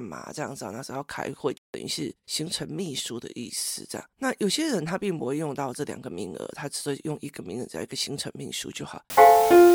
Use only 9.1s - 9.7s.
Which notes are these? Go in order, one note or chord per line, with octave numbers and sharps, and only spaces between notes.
G4 A4 C5 F5 G#5 C6
F4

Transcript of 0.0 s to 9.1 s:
嘛这样子啊？那时候要开会，等于是行程秘书的意思，这样。那有些人他并不会用到这两个名额，他只是用一个名额加一个行程秘书就好。